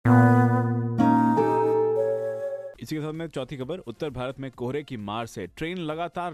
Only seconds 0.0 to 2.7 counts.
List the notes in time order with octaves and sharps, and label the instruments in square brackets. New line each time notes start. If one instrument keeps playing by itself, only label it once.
[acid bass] A#2 [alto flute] B3
[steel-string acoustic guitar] A#3 C#4 [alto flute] D#4
[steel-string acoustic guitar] G4 A4 G#5
[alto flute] C#5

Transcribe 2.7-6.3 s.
इसी के साथ में चौथी खबर, उत्तर भारत में कोहरे की मार से ट्रेन लगातार